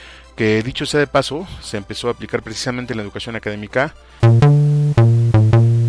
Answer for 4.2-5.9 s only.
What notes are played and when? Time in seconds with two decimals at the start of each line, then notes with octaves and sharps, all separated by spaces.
4.23 A#2
4.42 D3
4.97 A#2
5.34 A2
5.53 A#2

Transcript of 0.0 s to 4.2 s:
que dicho sea de paso, se empezó a aplicar precisamente en la educación académica